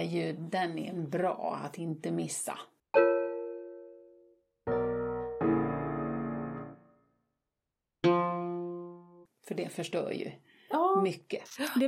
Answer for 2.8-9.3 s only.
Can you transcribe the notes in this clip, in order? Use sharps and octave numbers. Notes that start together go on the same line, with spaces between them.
F4 A#4 C#5 A5
B1 A#4 D5
A#1 D3 C#4 E4 G#4
F3